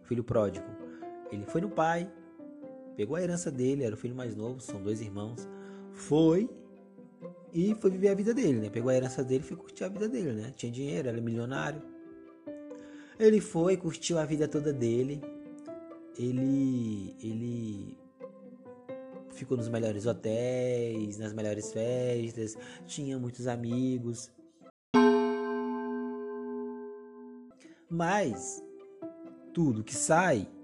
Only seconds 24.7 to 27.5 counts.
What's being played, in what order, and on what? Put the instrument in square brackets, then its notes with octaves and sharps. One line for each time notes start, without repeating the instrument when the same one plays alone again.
[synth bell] B3 G#4 A5 C6 G6